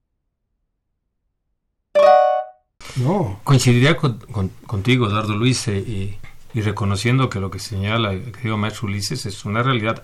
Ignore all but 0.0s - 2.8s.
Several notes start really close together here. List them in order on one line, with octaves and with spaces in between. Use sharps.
D5 C#6 D#5 F#5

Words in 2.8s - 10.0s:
No. Coincidiría contigo, Eduardo Luis, eh, y, reconociendo que lo que señala el querido maestro Ulises es una realidad.